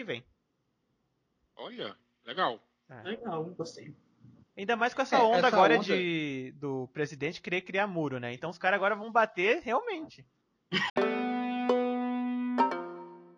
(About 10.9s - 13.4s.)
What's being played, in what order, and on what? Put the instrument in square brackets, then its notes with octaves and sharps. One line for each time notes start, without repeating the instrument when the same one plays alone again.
[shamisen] G3 A3 [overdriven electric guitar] B3
[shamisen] B4
G3 C4 A#5
F3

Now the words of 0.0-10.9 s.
vem. Olha, legal. Legal, gostei. Ainda mais com essa É, onda essa agora onda- de do presidente querer criar muro, né? Então os caras agora vão bater realmente.